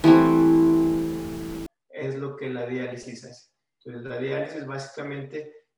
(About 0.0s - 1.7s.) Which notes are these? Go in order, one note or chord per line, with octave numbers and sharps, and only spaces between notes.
E3 G3 A3 C4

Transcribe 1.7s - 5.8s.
es lo que la diálisis hace. Entonces, la diálisis básicamente